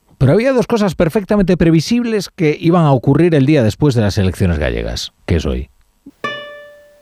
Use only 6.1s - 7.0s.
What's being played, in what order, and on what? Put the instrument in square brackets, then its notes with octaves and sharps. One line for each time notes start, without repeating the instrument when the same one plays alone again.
[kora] D5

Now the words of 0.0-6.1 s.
Pero había dos cosas perfectamente previsibles que iban a ocurrir el día después de las elecciones gallegas, que es hoy.